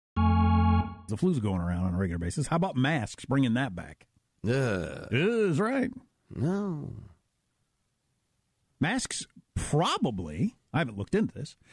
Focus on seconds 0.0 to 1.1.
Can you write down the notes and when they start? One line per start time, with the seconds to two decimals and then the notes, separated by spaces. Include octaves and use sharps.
0.17 F2 A3 G#5 C#6 F6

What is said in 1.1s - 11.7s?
the flu's going around on a regular basis. How about masks? Bringing that back. Ugh. Is right. No. Masks probably, I haven't looked into this,